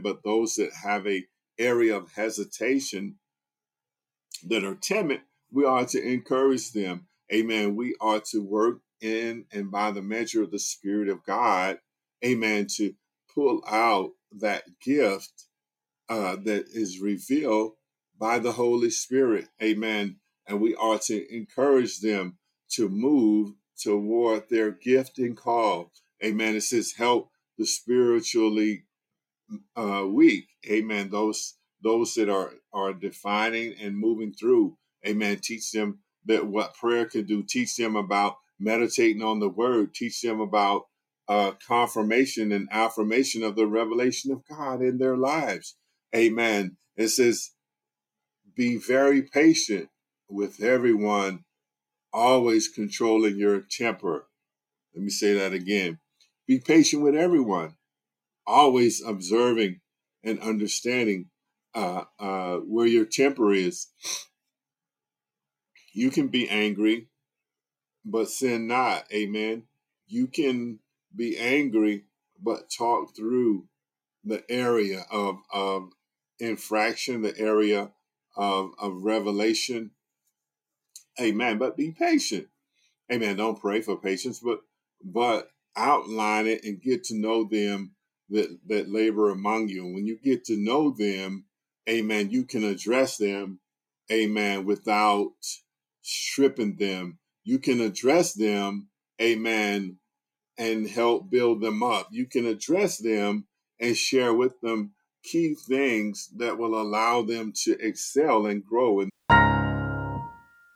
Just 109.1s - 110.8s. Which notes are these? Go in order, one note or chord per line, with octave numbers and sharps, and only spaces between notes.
C#2 G#2 A#5 F6 A#6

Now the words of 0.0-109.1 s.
But those that have a area of hesitation that are timid, we are to encourage them. Amen. We are to work in and by the measure of the Spirit of God, amen, to pull out that gift uh, that is revealed by the Holy Spirit. Amen. And we are to encourage them to move toward their gift and call. Amen. It says, help the spiritually uh, weak. Amen. Those those that are are defining and moving through. Amen. Teach them that what prayer can do. Teach them about meditating on the word. Teach them about uh, confirmation and affirmation of the revelation of God in their lives. Amen. It says, be very patient with everyone, always controlling your temper. Let me say that again. Be patient with everyone, always observing and understanding uh, uh, where your temper is. You can be angry, but sin not. Amen. You can be angry, but talk through the area of, of infraction, the area of, of revelation. Amen. But be patient. Amen. Don't pray for patience, but but outline it and get to know them that, that labor among you. And when you get to know them, amen, you can address them, amen, without stripping them. You can address them, amen, and help build them up. You can address them and share with them key things that will allow them to excel and grow in